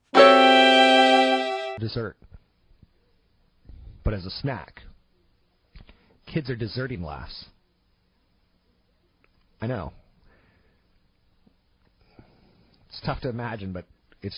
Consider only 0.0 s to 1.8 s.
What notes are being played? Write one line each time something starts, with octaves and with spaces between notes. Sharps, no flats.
C4 F#4 G4 A4 C#5 E5 G5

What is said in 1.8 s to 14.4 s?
dessert, but as a snack kids are deserting less. I know. It's tough to imagine, but it's